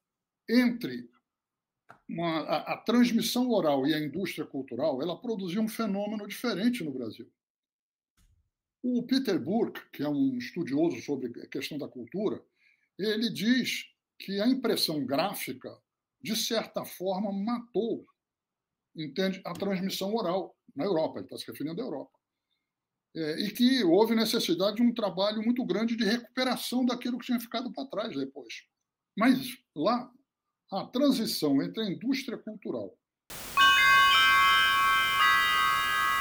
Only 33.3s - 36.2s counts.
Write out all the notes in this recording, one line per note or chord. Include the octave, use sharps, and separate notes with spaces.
C#6 F#6 G6 F#7
G#6 C7
E6 D7 G7
D#6 G#6 B6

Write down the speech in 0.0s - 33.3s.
entre uma, a, a, transmissão oral e a indústria cultural, ela produziu um fenômeno diferente no Brasil. O Peter Burke, que é um estudioso sobre a questão da cultura, ele diz que a impressão gráfica, de certa forma, matou entende, a transmissão oral na Europa. Ele está se referindo à Europa. É, e que houve necessidade de um trabalho muito grande de recuperação daquilo que tinha ficado para trás depois. Mas lá, a transição entre a indústria cultural,